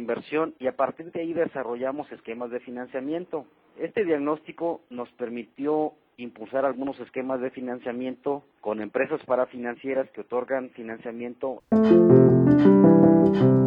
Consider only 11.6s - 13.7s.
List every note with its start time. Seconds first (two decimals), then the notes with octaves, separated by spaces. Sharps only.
11.72 A3
11.90 F3
12.09 C3
12.28 C3
12.47 D4
12.65 G3
12.84 E3
13.03 E3
13.22 G3
13.40 C3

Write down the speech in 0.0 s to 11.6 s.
inversión y a partir de ahí desarrollamos esquemas de financiamiento. Este diagnóstico nos permitió impulsar algunos esquemas de financiamiento con empresas parafinancieras que otorgan financiamiento